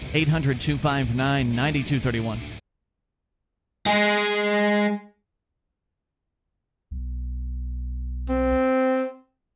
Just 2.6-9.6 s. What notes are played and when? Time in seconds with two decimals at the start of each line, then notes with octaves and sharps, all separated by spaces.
3.86 G#3 G#4
6.91 B1
8.29 C4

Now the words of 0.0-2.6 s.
800 259 9231.